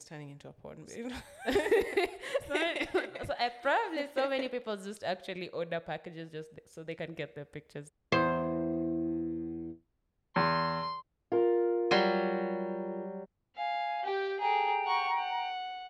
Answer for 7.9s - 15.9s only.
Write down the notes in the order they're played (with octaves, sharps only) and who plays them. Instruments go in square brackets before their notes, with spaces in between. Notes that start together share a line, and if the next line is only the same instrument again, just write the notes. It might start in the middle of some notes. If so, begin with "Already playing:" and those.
[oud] E2 C5
[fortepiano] E2 [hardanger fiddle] C6
[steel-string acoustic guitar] F4 A#4
[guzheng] F#3 G3 C6
[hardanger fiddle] F5 [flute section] G#5
[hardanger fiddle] G4 G5
[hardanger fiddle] G#4 A4 [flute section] G5 A#5
[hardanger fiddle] F#5 C#6
F#5